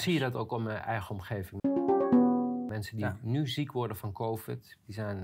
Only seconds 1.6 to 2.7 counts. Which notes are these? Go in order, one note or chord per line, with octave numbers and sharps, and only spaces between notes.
C#4
F4
G4
C#5
B3